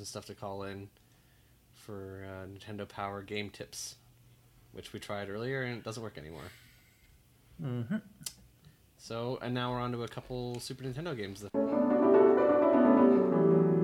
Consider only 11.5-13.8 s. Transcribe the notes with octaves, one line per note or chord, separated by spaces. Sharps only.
A3 C#4
B3 D4
D4 F#4
E4 G4
F#4 A4
B4 D5
D4 F#4
C#4 E4
B3 D4
A3 C#4
G3 B3
F#3 A3
E3 G3
F#3